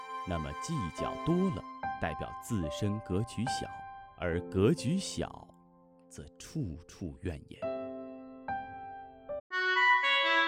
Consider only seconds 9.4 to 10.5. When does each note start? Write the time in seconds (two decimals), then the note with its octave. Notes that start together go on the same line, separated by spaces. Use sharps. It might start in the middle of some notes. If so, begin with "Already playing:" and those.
9.52 F#4
9.76 B5
10.03 C#5
10.24 E4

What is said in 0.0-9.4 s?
那么计较多了代表自身格局小，而格局小，则处处怨言。